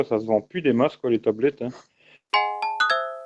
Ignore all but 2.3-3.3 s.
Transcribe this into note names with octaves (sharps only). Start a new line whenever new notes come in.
G#4 D#5 F#5 G#5 C6
A5
D#6 F#6
C5 E5 E6 G#6